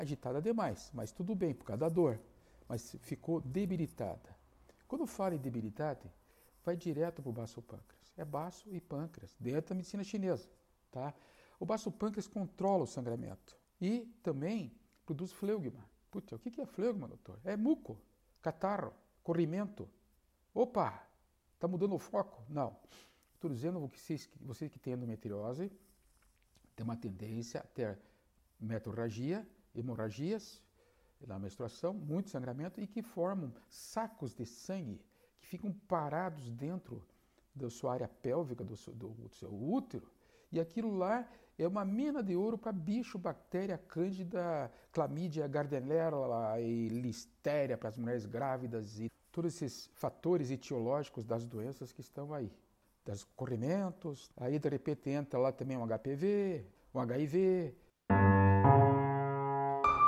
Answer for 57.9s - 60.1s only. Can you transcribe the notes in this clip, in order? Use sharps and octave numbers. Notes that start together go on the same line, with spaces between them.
G2
C#3
D6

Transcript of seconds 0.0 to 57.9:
agitada demais, mas tudo bem, por causa da dor, mas ficou debilitada. Quando fala em debilidade, vai direto para o baço pâncreas. É baço e pâncreas, dentro da medicina chinesa. Tá? O baço pâncreas controla o sangramento e também produz fleugma. Puta, o que é fleugma, doutor? É muco, catarro, corrimento. Opa, está mudando o foco? Não. Estou dizendo que vocês, vocês que têm endometriose, tem uma tendência a ter metorragia, hemorragias na menstruação, muito sangramento e que formam sacos de sangue que ficam parados dentro da sua área pélvica, do seu, do seu útero. E aquilo lá é uma mina de ouro para bicho, bactéria, cândida, clamídia, gardnerella e listéria para as mulheres grávidas e todos esses fatores etiológicos das doenças que estão aí dos corrimentos, aí de repente entra lá também um HPV, um HIV,